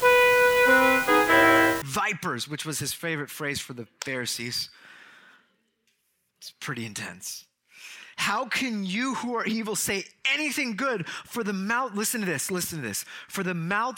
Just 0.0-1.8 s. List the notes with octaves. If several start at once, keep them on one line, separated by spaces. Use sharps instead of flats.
B4
C4 B4
B3 D#4 G#4
D#2 A2 C4 E4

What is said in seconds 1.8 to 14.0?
vipers, which was his favorite phrase for the Pharisees. It's pretty intense. How can you who are evil say anything good? For the mouth, listen to this, listen to this. For the mouth